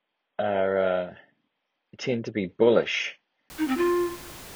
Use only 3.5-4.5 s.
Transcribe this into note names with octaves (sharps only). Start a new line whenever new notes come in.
D#4
C4
F4